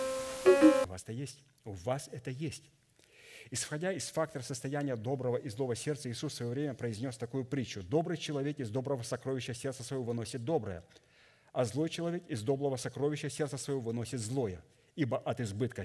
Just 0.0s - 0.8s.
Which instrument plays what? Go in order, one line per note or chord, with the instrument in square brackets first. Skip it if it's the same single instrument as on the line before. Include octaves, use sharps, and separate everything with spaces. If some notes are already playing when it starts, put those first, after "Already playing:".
Already playing: [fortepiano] C4
[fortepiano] C#4 [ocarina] F#4
[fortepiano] C4 [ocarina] D#4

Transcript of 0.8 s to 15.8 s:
у вас это есть. У вас это есть. Исходя из фактора состояния доброго и злого сердца, Иисус в свое время произнес такую притчу. «Добрый человек из доброго сокровища сердца своего выносит доброе, а злой человек из доброго сокровища сердца своего выносит злое. Ибо от избытка